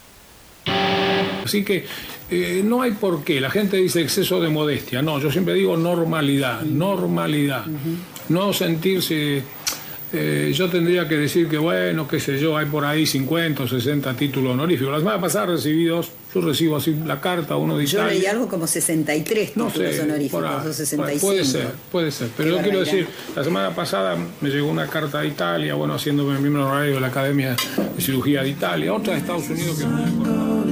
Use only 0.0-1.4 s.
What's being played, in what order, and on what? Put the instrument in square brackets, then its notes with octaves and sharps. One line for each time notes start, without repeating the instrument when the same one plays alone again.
[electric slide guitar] F#3 G3 C#4 F#4 G4